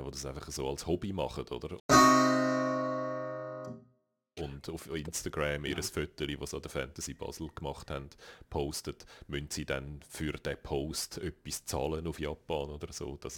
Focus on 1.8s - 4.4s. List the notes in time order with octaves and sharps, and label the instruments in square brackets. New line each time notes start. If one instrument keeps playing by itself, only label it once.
[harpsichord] C3 D#4 F#4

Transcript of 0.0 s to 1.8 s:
die das einfach so als Hobby machen, oder?